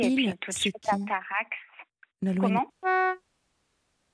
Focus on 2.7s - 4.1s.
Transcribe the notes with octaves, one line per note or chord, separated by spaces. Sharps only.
F#4